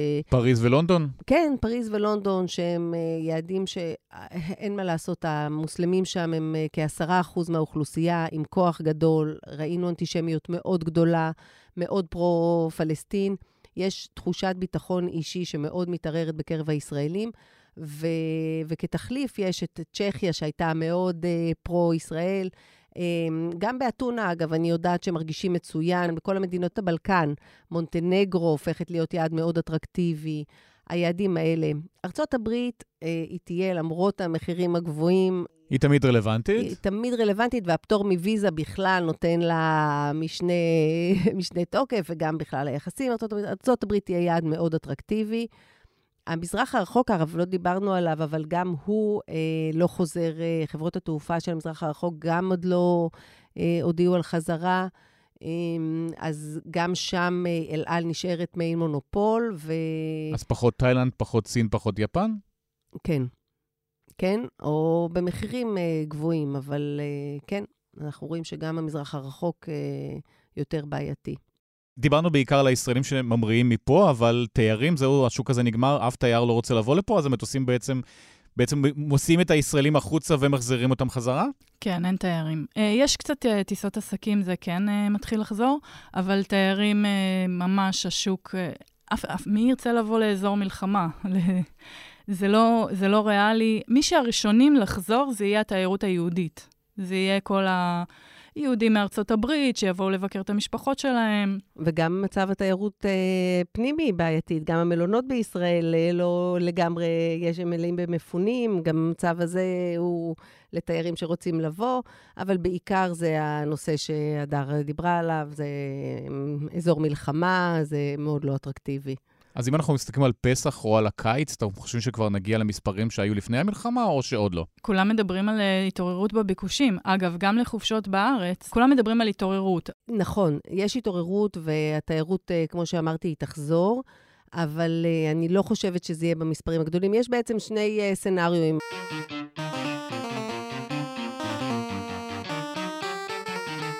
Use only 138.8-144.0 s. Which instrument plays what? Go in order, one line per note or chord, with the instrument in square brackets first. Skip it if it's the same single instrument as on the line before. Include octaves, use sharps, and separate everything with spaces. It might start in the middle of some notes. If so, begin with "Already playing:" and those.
Already playing: [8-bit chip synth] A#4
[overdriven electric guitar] F#3
D#3
D3
[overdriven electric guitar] D#3 [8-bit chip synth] D#4
[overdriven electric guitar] C3 [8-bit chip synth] C4
[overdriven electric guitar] D3 [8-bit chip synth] D4
[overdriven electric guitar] A#2 [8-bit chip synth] C4
[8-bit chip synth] A#3
[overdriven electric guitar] C3
[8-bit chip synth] A3
[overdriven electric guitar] A#2 [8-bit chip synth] A#3
[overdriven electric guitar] C3
[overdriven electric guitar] D3 [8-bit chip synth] C4
[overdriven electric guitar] A#2
[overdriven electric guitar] A2 [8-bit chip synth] D#4
[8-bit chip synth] D4
[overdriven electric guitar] C3 [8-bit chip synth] C4
[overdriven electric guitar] A#2 [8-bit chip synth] A#3
[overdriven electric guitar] G2
F#2
G2
F#3
[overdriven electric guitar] D#3 [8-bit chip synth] D4
[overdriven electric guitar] F#3 [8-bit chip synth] D#4
[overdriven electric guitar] F#3 [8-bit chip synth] G4
[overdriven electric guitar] G3 [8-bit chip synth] A4
[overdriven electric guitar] F#3 [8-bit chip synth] A4
[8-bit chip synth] A#4
[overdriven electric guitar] D#3
[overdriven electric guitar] D#3 [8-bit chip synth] A4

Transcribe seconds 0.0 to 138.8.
פריז ולונדון? כן, פריז ולונדון, שהם אה, יעדים שאין מה לעשות, המוסלמים שם הם אה, כעשרה אחוז מהאוכלוסייה, עם כוח גדול, ראינו אנטישמיות מאוד גדולה, מאוד פרו-פלסטין. יש תחושת ביטחון אישי שמאוד מתערערת בקרב הישראלים. ו- וכתחליף יש את צ'כיה, שהייתה מאוד uh, פרו-ישראל, גם באתונה, אגב, אני יודעת שמרגישים מצוין, בכל המדינות הבלקן, מונטנגרו הופכת להיות יעד מאוד אטרקטיבי. היעדים האלה. ארצות הברית, אה, היא תהיה, למרות המחירים הגבוהים... היא תמיד רלוונטית? היא תמיד רלוונטית, והפטור מוויזה בכלל נותן לה משנה, משנה תוקף, וגם בכלל היחסים. ארצות הברית, ארצות הברית תהיה יעד מאוד אטרקטיבי. המזרח הרחוק, הרב, לא דיברנו עליו, אבל גם הוא אה, לא חוזר, אה, חברות התעופה של המזרח הרחוק גם עוד לא אה, הודיעו על חזרה. אה, אז גם שם אה, אל על נשארת מעין מונופול, ו... אז פחות תאילנד, פחות סין, פחות יפן? כן. כן, או במחירים אה, גבוהים, אבל אה, כן, אנחנו רואים שגם המזרח הרחוק אה, יותר בעייתי. דיברנו בעיקר על הישראלים שממריאים מפה, אבל תיירים, זהו, השוק הזה נגמר, אף תייר לא רוצה לבוא לפה, אז המטוסים בעצם, בעצם מוציאים את הישראלים החוצה ומחזירים אותם חזרה? כן, אין תיירים. אה, יש קצת אה, טיסות עסקים, זה כן אה, מתחיל לחזור, אבל תיירים, ממש השוק, אף, אף, מי ירצה לבוא לאזור מלחמה? זה לא, זה לא ריאלי. מי שהראשונים לחזור זה יהיה התיירות היהודית. זה יהיה כל ה... יהודים מארצות הברית, שיבואו לבקר את המשפחות שלהם. וגם מצב התיירות אה, פנימי בעייתית. גם המלונות בישראל אה, לא לגמרי, יש הם מלאים במפונים, גם המצב הזה הוא לתיירים שרוצים לבוא, אבל בעיקר זה הנושא שהדר דיברה עליו, זה אה, אזור מלחמה, זה מאוד לא אטרקטיבי. אז אם אנחנו מסתכלים על פסח או על הקיץ, אתם חושבים שכבר נגיע למספרים שהיו לפני המלחמה, או שעוד לא? כולם מדברים על uh, התעוררות בביקושים. אגב, גם לחופשות בארץ, כולם מדברים על התעוררות. נכון, יש התעוררות, והתיירות, uh, כמו שאמרתי, היא תחזור. אבל uh, אני לא חושבת שזה יהיה במספרים הגדולים. יש בעצם שני uh, סנאריואים.